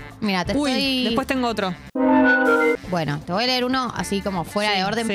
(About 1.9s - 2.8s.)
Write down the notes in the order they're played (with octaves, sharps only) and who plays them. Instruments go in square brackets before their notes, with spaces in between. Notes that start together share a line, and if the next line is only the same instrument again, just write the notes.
[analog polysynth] C4 D#4 B4
[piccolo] A5
F#6
[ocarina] A#4 [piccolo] F6
[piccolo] C7